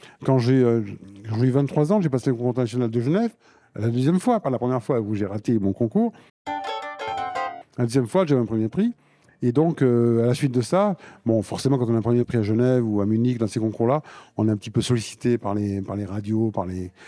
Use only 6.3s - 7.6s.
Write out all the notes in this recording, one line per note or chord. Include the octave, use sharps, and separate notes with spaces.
D4 G5
F4
A4 C#5
D4
F4 A4 C#5
G5
C4 F#5
D#4 G4 C5 F5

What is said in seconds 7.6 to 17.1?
La deuxième fois, j'avais un premier prix. Et donc, euh, à la suite de ça, bon, forcément, quand on a un premier prix à Genève ou à Munich, dans ces concours-là, on est un petit peu sollicité par les, radios, par les,